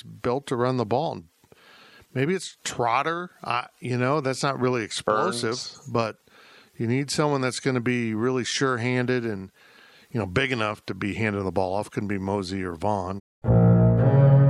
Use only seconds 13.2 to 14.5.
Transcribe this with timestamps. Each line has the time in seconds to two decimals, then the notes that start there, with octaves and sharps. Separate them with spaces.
13.45 A#1
13.97 C#3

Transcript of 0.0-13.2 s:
built to run the ball. Maybe it's Trotter. Uh, you know, that's not really explosive, Burns. but you need someone that's going to be really sure-handed and you know big enough to be handing the ball off. Couldn't be Mosey or Vaughn.